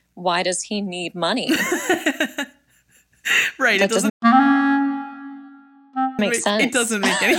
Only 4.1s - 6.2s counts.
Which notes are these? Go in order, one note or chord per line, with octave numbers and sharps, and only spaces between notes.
A#3
C4
C#4
C4